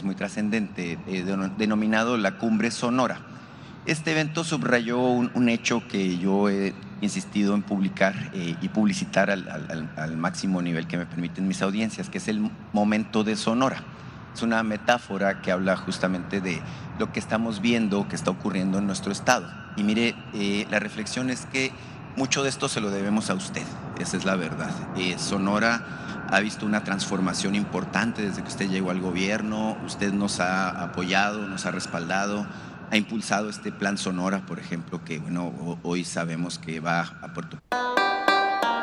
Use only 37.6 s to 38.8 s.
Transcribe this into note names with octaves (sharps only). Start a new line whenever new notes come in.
B3
G4
G4
A#3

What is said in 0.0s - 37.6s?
muy trascendente, denominado la Cumbre Sonora. Este evento subrayó un, hecho que yo he insistido en publicar eh, y publicitar al, máximo nivel que me permiten mis audiencias, que es el momento de Sonora. Es una metáfora que habla justamente de lo que estamos viendo que está ocurriendo en nuestro estado. Y mire, eh, la reflexión es que mucho de esto se lo debemos a usted, esa es la verdad. Eh, Sonora ha visto una transformación importante desde que usted llegó al gobierno, usted nos ha apoyado, nos ha respaldado ha impulsado este plan Sonora, por ejemplo, que bueno, hoy sabemos que va a Puerto